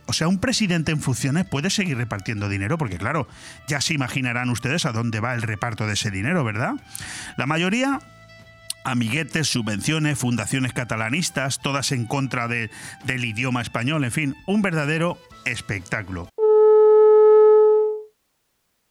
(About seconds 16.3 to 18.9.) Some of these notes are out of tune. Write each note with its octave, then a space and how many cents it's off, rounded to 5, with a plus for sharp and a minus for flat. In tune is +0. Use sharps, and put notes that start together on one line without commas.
A4 -45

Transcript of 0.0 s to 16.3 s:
O sea, un presidente en funciones puede seguir repartiendo dinero, porque claro, ya se imaginarán ustedes a dónde va el reparto de ese dinero, ¿verdad? La mayoría amiguetes, subvenciones, fundaciones catalanistas, todas en contra del idioma español, en fin, un verdadero espectáculo.